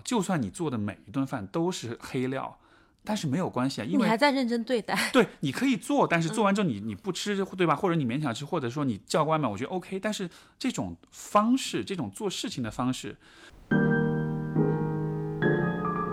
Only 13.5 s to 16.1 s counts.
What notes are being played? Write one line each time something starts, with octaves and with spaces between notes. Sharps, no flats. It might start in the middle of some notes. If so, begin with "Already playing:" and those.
D#3 G3 A#3 G6
D#3 G#3
D3 F3 G#3 G#6
D#6
D6
D6